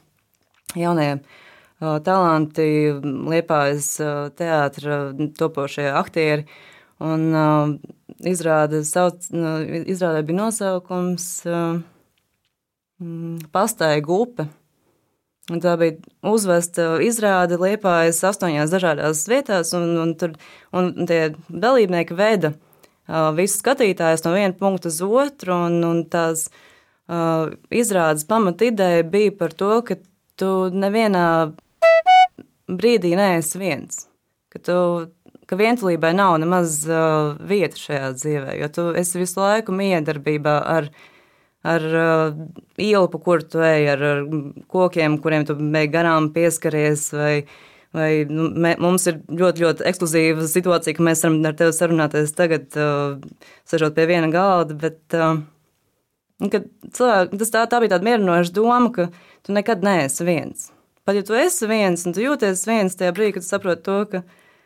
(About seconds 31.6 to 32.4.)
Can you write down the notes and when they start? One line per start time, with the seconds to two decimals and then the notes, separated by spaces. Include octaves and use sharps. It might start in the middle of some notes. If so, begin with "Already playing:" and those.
31.82 E5
32.06 F#5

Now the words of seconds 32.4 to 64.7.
brīdī neesi viens, ka, tu, ka vientulībai nav nemaz uh, vieta šajā dzīvē, jo tu esi visu laiku miedarbībā ar ar uh, ielu, pa kuru tu ej, ar, ar kokiem, kuriem tu mēģi garām pieskaries. Vai, vai, nu, mē, mums ir ļoti, ļoti ekskluzīva situācija, ka mēs varam ar tevi sarunāties tagad, uh, sēžot pie viena galda. Bet, uh, cilvēki, tas tā, tā bija tāda mierinoša doma, ka tu nekad neesi viens. Pat ja tu esi viens un tu jūties viens tajā brīdī, kad saproti to, ka,